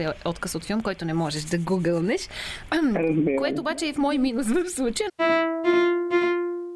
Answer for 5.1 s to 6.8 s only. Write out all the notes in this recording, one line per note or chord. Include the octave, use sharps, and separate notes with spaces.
E4
F4
F4